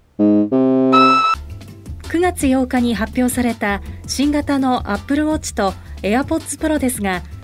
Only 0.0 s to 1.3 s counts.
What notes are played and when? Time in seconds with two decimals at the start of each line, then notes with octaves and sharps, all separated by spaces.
0.19 G#2
0.51 C3
0.93 E6